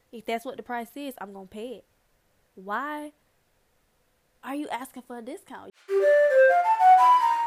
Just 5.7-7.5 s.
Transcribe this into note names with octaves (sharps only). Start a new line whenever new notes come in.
G4
D5
C5
F5
A5
F#5
B5
A#5